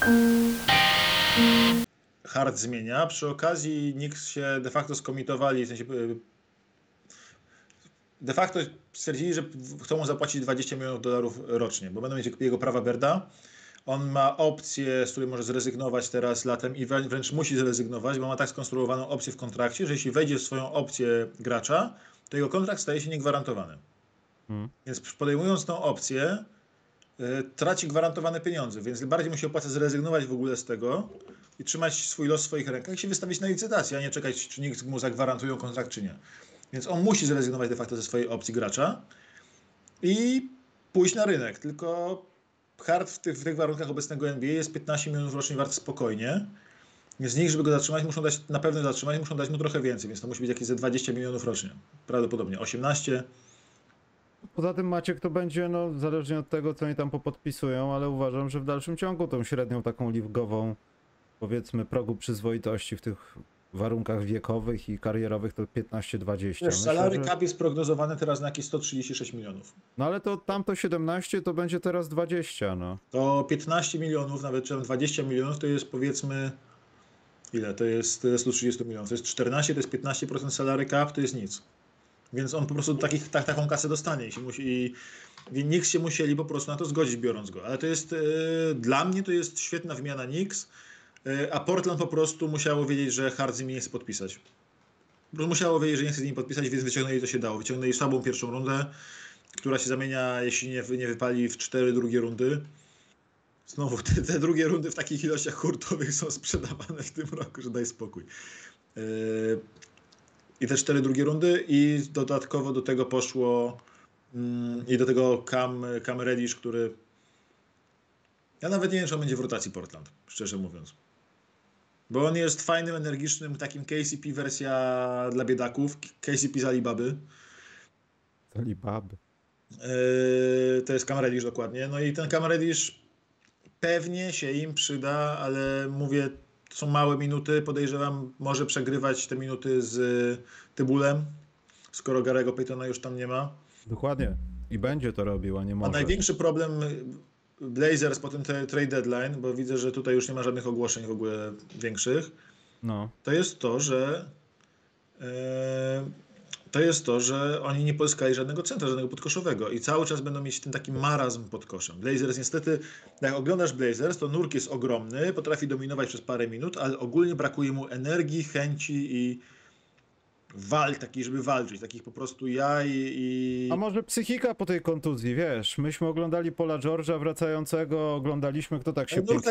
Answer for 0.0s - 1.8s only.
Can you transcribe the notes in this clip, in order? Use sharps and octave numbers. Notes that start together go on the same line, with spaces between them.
A#3 G6
F3 D#4 G5 D7
A#3